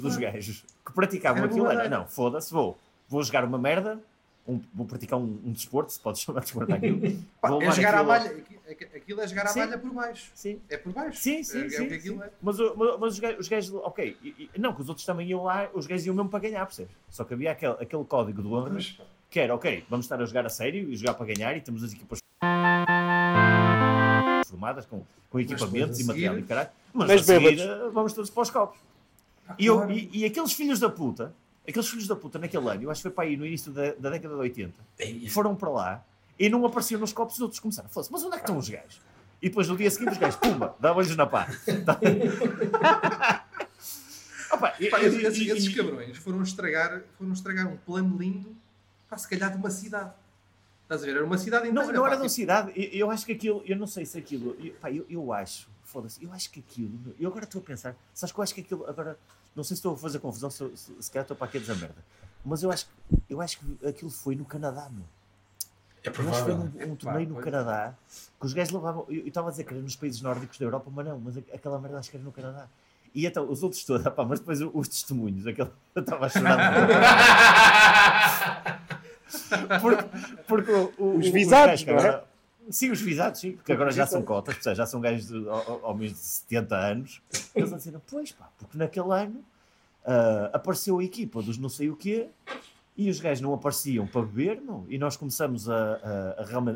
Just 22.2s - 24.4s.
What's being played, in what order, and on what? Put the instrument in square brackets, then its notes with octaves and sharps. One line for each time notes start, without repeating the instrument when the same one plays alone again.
[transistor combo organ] F3 [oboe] A5
[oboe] A5
[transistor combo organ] F3 [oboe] A5
[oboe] A5
[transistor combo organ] A2 [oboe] C5
[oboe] A4
[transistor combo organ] C4
[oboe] G4
[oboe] D4 [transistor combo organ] F4